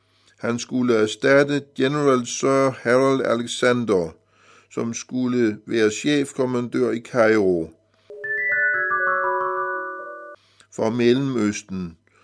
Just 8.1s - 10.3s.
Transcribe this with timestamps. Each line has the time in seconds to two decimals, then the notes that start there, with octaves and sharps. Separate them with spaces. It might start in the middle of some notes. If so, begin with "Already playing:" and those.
Already playing: G#4 D5
8.24 G#4 A6
8.38 B6
8.49 D5 F#6 A6
8.74 F#4 E6 G#6
8.90 D6 F#6
8.99 C#5
9.07 C#6 E6
9.24 F#4 B5 D6
9.41 C#6 E6
9.49 C#5
9.57 D6 F#6
9.74 E4
9.99 B4 D5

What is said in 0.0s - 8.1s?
Han skulle erstatte General Sir Harold Alexander, som skulle være chefkommandør i Cairo